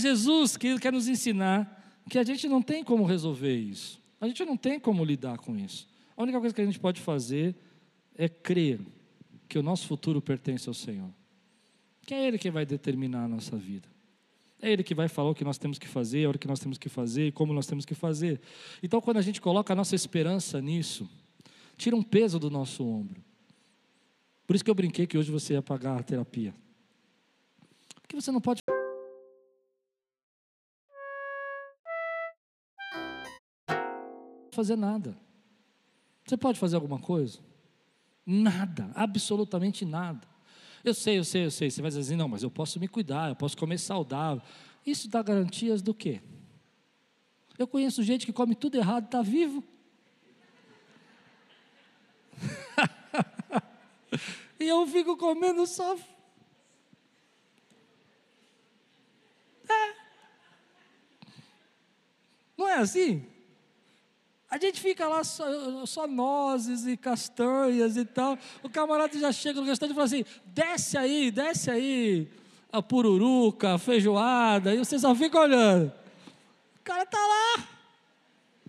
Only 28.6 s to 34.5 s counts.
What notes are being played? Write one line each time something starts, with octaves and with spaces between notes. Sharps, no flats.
G4 C5
C#5
E5
G5
C2 E4 F#4
C5 A#5 B5
A#3 C4 E4 F#4 G#4 A#4